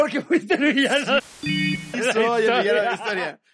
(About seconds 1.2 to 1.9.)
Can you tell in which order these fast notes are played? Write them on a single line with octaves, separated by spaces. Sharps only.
D4 D#3 F#3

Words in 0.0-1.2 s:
Porque fuiste el villano.